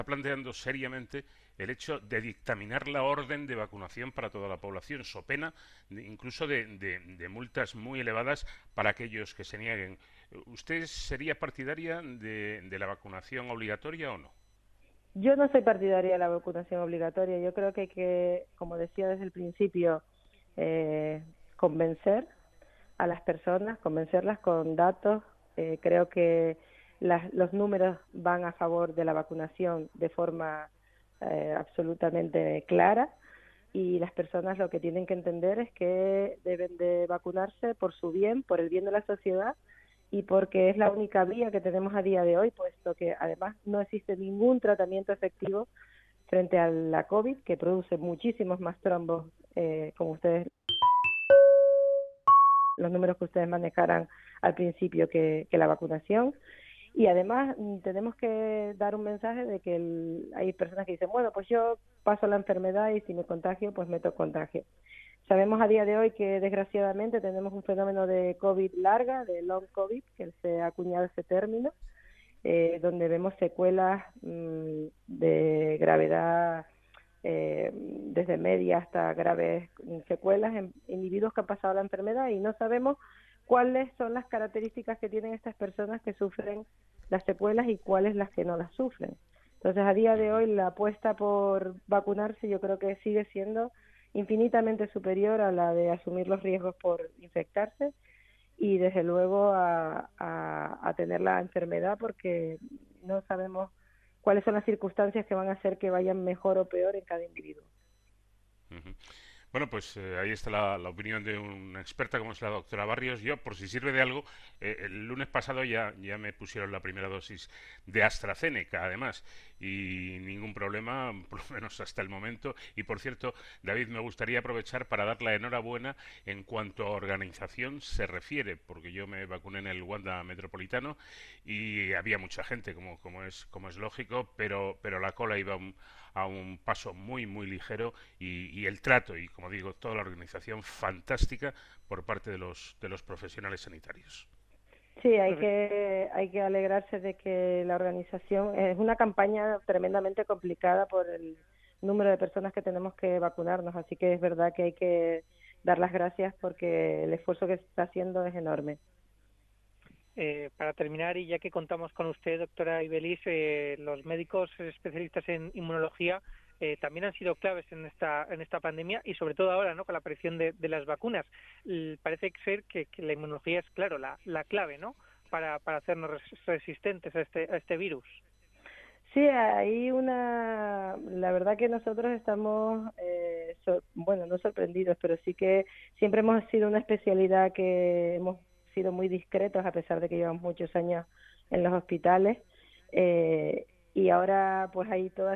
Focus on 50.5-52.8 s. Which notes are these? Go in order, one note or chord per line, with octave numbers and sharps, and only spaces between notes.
G7
B5
E7
C#5
C#6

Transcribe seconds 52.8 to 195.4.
los números que ustedes manejaran al principio, que, la vacunación. Y además mm, tenemos que dar un mensaje de que hay personas que dicen, bueno, pues yo paso la enfermedad y si me contagio, pues meto contagio. Sabemos a día de hoy que desgraciadamente tenemos un fenómeno de COVID larga, de long COVID, que se ha acuñado ese término, eh, donde vemos secuelas mm, de gravedad eh, desde media hasta graves secuelas en individuos que han pasado la enfermedad y no sabemos cuáles son las características que tienen estas personas que sufren las secuelas y cuáles las que no las sufren. Entonces, a día de hoy, la apuesta por vacunarse yo creo que sigue siendo infinitamente superior a la de asumir los riesgos por infectarse y desde luego a, tener la enfermedad porque no sabemos cuáles son las circunstancias que van a hacer que vayan mejor o peor en cada individuo. Bueno, pues eh, ahí está la, opinión de una experta como es la doctora Barrios. Yo, por si sirve de algo, eh, el lunes pasado ya, ya me pusieron la primera dosis de AstraZeneca, además, y ningún problema, por lo menos hasta el momento. Y por cierto, David, me gustaría aprovechar para dar la enhorabuena en cuanto a organización se refiere, porque yo me vacuné en el Wanda Metropolitano y había mucha gente, como, como, es, como es lógico, pero, pero la cola iba un a un paso muy, muy ligero y, el trato y, como digo, toda la organización fantástica por parte de los, de los profesionales sanitarios. Sí, hay que, hay que alegrarse de que la organización es una campaña tremendamente complicada por el número de personas que tenemos que vacunarnos, así que es verdad que hay que dar las gracias porque el esfuerzo que se está haciendo es enorme. Eh, para terminar, y ya que contamos con usted, doctora Ibelis, eh, los médicos especialistas en inmunología eh, también han sido claves en esta, en esta pandemia y sobre todo ahora, ¿no? Con la aparición de, las vacunas. parece ser que, la inmunología es, claro, la, la clave, ¿no? Para, hacernos resistentes a este, a este virus. Sí, hay una. La verdad que nosotros estamos, bueno, no sorprendidos, pero sí que siempre hemos sido una especialidad que hemos sido muy discretos a pesar de que llevamos muchos años en los hospitales eh, y ahora pues hay toda